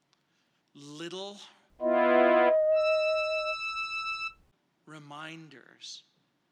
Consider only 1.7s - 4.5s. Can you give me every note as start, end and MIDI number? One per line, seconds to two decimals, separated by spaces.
1.81 2.48 59
1.81 2.48 64
1.81 2.48 65
1.81 3.51 75
2.74 4.27 88